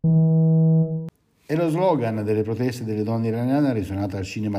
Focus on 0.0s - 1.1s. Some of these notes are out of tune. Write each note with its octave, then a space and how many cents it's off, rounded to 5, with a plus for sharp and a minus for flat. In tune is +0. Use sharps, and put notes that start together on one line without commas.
E3 -40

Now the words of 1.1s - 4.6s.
È lo slogan delle proteste delle donne iraniane risuonato al cinema